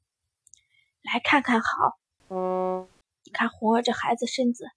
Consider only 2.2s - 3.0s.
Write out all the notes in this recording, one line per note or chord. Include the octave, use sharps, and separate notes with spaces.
F#3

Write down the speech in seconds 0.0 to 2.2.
来看看好，